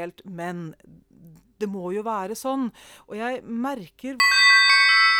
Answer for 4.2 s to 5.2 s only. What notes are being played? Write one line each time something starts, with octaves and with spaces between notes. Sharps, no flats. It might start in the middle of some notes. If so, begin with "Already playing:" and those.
Already playing: C#6 B6
G6
G6
C#6 C#7
E6